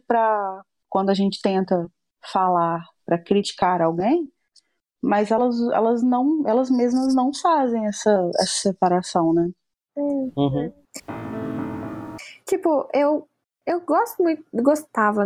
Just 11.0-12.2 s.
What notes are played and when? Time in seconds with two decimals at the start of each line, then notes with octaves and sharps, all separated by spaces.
11.08 A1 A#2 C#3
11.25 A2 C3
11.33 A3
11.41 C3 D#3
11.58 A1 F#2
11.82 A1